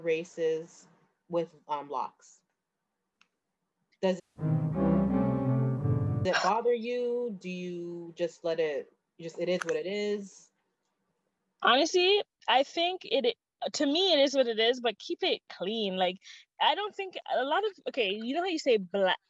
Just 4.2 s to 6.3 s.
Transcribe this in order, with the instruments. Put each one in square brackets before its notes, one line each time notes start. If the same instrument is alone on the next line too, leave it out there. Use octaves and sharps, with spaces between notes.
[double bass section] G#2 B2 D#3 E3 C4
C#2 E3 F3 G3 C4 C#4
C3 G3 A3 C4 C#4
C3 A3
G1 F2 G#2 B2 D3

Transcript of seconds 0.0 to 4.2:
races with um locks? Does